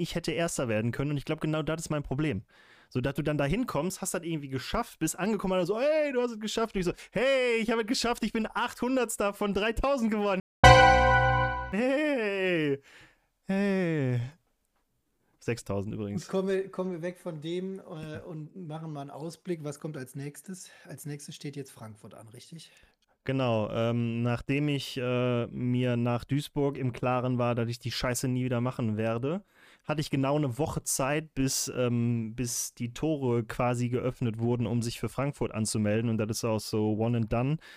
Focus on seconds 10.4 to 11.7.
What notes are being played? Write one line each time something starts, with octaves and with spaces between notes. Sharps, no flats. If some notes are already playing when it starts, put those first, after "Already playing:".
B1 C5 F#5 G5 B5 F#6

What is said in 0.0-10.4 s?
ich hätte Erster werden können. Und ich glaube, genau das ist mein Problem. So, dass du dann da hinkommst, hast das irgendwie geschafft, bist angekommen und so, hey, du hast es geschafft. Und ich so, hey, ich habe es geschafft, ich bin 800 von 3000 geworden.